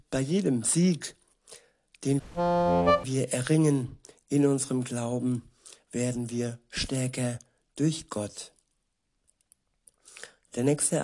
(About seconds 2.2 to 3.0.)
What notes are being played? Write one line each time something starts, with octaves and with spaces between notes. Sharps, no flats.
F3
F2
D5